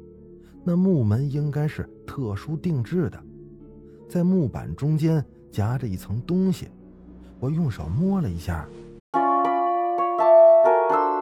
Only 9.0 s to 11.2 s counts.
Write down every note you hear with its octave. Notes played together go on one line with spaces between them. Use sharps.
C#4 F4 D5
D5 B5
C#5
E5 A5 D6
F#4 A4 A#4 G#5
D4 A4 C5 E6